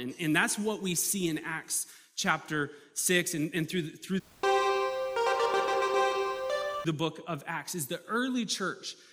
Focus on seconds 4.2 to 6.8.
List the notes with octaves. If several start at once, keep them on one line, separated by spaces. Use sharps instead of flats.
G4 C5
A#4
G4 C5
A#4 D5
G4 C5
G4 C5
G4 C5
G4 C5
D5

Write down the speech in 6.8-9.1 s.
the book of Acts is the early church